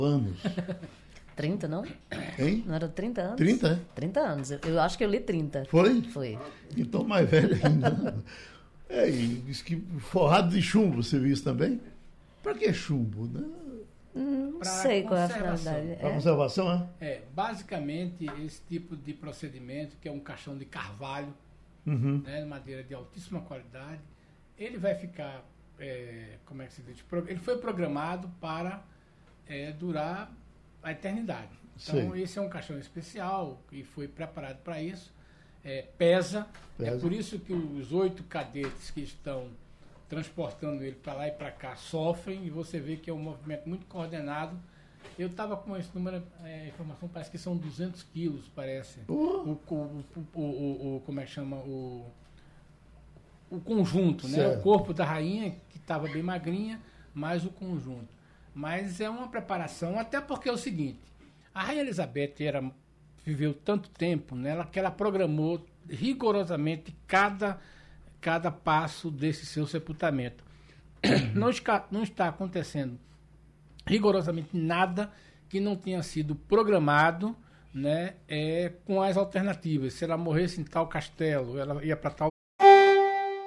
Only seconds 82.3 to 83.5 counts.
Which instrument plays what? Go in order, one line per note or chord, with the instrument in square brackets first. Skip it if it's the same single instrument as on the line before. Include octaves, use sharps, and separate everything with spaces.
[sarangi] G4